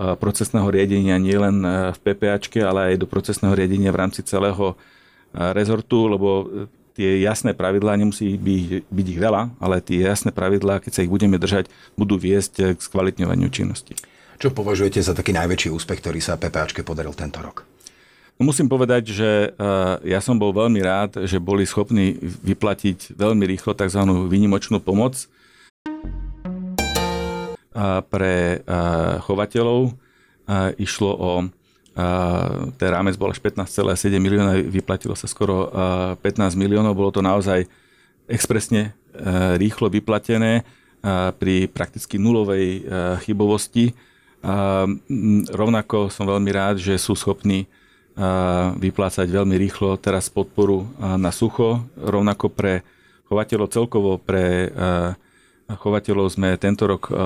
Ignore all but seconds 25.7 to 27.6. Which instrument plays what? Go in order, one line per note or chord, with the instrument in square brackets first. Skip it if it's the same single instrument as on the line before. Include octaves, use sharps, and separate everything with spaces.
[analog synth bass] D#4
F#1
F#3
[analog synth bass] D2 [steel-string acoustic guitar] G5
[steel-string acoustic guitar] F3 A#4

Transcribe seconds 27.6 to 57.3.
pre chovateľov išlo o ten rámec bol až 15,7 milióna, vyplatilo sa skoro 15 miliónov, bolo to naozaj expresne rýchlo vyplatené pri prakticky nulovej chybovosti. Rovnako som veľmi rád, že sú schopní vyplácať veľmi rýchlo teraz podporu na sucho. Rovnako pre chovateľov celkovo, pre chovateľov sme tento rok